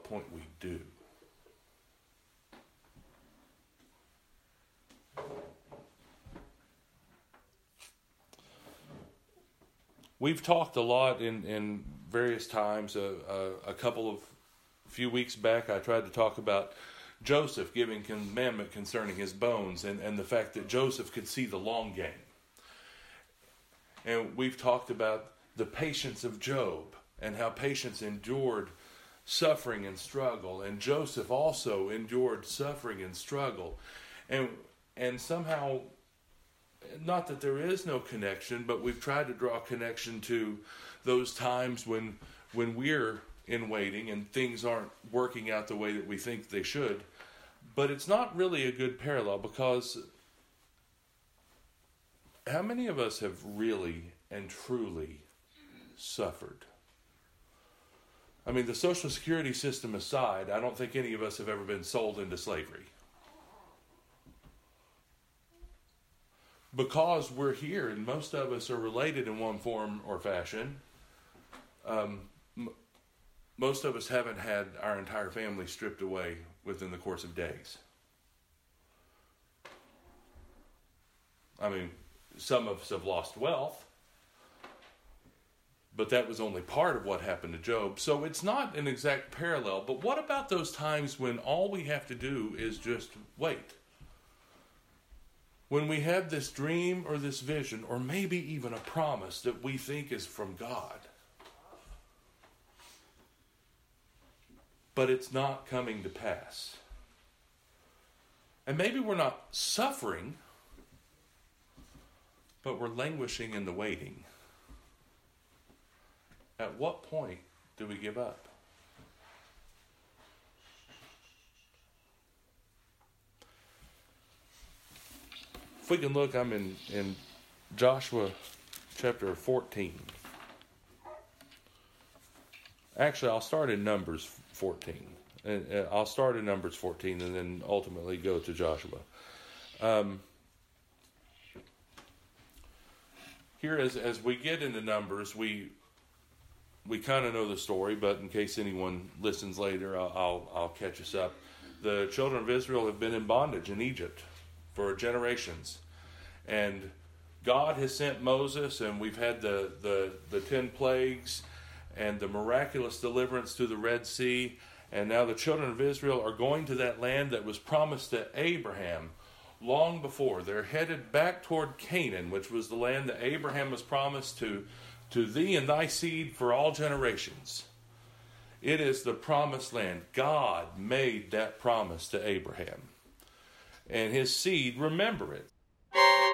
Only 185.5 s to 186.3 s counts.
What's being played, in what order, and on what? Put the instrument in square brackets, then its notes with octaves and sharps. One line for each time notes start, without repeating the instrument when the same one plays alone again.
[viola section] G4 C5 A#5 [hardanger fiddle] C#5 C6